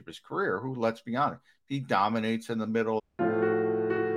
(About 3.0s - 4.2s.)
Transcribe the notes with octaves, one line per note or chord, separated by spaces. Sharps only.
A2 F3 A3 F4
F#4
F#4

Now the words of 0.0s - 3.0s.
of his career. Who, let's be honest, he dominates in the middle